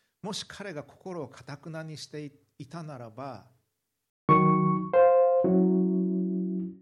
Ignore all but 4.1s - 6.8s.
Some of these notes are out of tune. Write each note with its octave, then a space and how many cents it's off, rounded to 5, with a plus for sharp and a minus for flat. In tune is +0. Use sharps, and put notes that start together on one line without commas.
D#3 +0 F#3 +0 C#6 +0
C5 +0 F5 +0
F#3 +0 C#4 +0 E4 +0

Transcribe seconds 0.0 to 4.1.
もし彼が心をかたくなにしていたならば